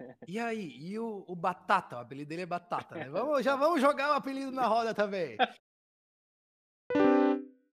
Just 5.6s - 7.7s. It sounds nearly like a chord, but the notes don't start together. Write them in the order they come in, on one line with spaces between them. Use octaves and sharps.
B4 D4 G4 C4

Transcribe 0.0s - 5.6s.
e aí, e o, o, Batata? O apelido dele é Batata, né? Vamos, já vamos jogar o apelido na roda também.